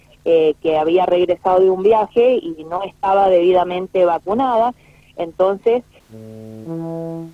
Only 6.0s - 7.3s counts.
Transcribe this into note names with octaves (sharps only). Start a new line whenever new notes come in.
A2
E3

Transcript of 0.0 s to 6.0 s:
eh, que había regresado de un viaje y no estaba debidamente vacunada. Entonces,